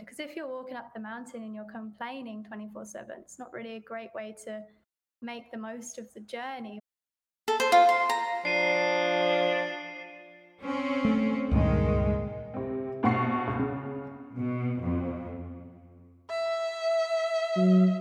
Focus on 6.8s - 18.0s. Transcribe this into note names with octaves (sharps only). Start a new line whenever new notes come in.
A4
C5
F4
C6
A#5
F3 D4 C7 D#7
C4 C#4
A3
C#2 G2 A#2 D#3 G#3
C3 C4
A#1 B2 F#5 C#6 C7
C#2
C#3
B2
F2
E5
F#3